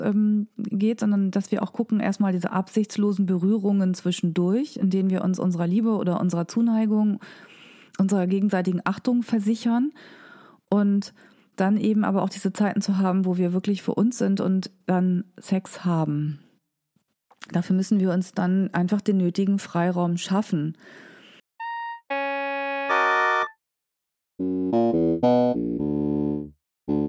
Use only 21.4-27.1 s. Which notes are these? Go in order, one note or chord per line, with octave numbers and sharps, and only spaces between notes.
A#5
C#4
F#4 A#4 D#5 A5 D6
F#2
A#2
E2
B2
A#1
D2
D2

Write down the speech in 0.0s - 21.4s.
ähm, geht, sondern dass wir auch gucken, erstmal diese absichtslosen Berührungen zwischendurch, in denen wir uns unserer Liebe oder unserer Zuneigung, unserer gegenseitigen Achtung versichern und dann eben aber auch diese Zeiten zu haben, wo wir wirklich für uns sind und dann Sex haben. Dafür müssen wir uns dann einfach den nötigen Freiraum schaffen.